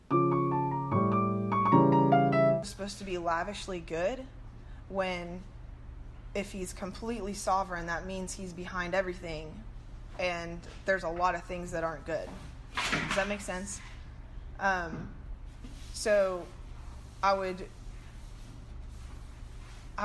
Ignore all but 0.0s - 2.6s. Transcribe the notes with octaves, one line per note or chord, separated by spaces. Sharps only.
C#3 F3 D6
C#6
A5
A#5
A2 G3 C#6
D6
C#6
C#6
C#3 E3 G3 A#5
A#5
F5
E5